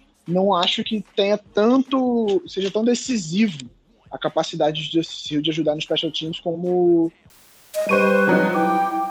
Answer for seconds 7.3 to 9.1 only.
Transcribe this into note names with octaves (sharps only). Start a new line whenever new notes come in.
D#5
G3 B4 C5 C#6 D#7
F3 F#3 D#4
E4 G5 D6